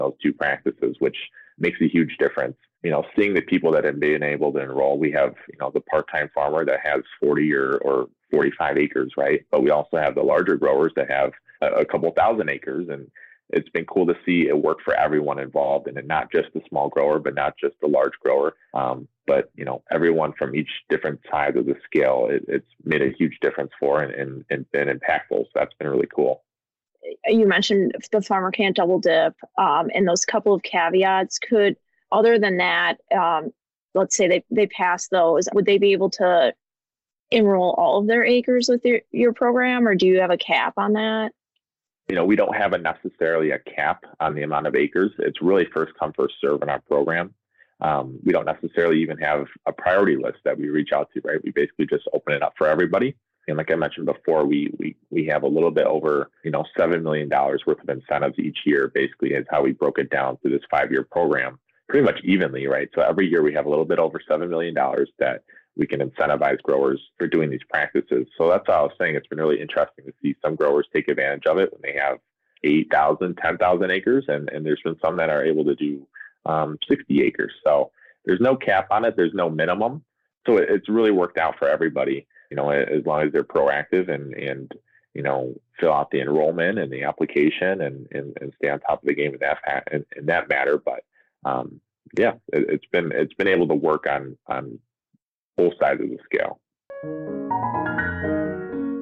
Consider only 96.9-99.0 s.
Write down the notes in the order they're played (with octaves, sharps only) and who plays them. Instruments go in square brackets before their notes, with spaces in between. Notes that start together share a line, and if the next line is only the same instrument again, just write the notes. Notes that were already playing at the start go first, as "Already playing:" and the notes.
Already playing: [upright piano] C#5
[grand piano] D#3
G#3 C#4
[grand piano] A#2 [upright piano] F#5 A#5
[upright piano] G#5 B5
[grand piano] F3 A#3 D#4 A#4 [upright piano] G#5 B5
[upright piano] F6 G#6
[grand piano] F2 [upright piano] F#6 A#6
[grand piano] D#3 G#3 D#4 G#4
F#3
A#3 C#4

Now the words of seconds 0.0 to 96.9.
those two practices, which makes a huge difference. You know, seeing the people that have been able to enroll, we have, you know, the part-time farmer that has 40 or, or 45 acres, right? But we also have the larger growers that have a, a couple thousand acres. And it's been cool to see it work for everyone involved and not just the small grower, but not just the large grower. Um, but you know, everyone from each different side of the scale, it, it's made a huge difference for and, and, and been impactful. So that's been really cool you mentioned the farmer can't double dip, um, and those couple of caveats could, other than that, um, let's say they, they pass those, would they be able to enroll all of their acres with your, your program, or do you have a cap on that? You know, we don't have a necessarily a cap on the amount of acres. It's really first come, first serve in our program. um, we don't necessarily even have a priority list that we reach out to, right? We basically just open it up for everybody. And like I mentioned before, we we we have a little bit over you know seven million dollars worth of incentives each year. Basically, is how we broke it down through this five year program, pretty much evenly, right? So every year we have a little bit over seven million dollars that we can incentivize growers for doing these practices. So that's how I was saying it's been really interesting to see some growers take advantage of it when they have 8,000, 10,000 acres, and and there's been some that are able to do um, 60 acres. So there's no cap on it. There's no minimum. So it, it's really worked out for everybody you know, as long as they're proactive and, and, you know, fill out the enrollment and the application and, and, and stay on top of the game in that, in, in that matter. But, um, yeah, it, it's been, it's been able to work on, on both sides of the scale.